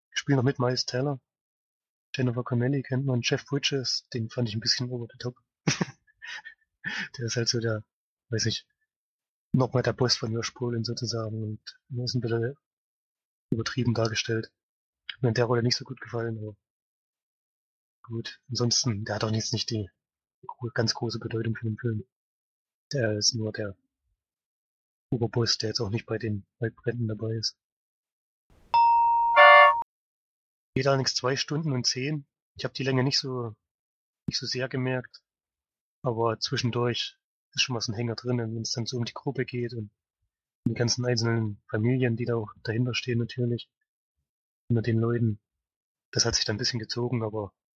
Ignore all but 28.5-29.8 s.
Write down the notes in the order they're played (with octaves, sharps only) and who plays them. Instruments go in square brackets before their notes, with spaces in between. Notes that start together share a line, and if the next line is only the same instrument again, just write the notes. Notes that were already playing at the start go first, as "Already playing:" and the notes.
[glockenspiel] A#5
[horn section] D5 F5 F#5 [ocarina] C#6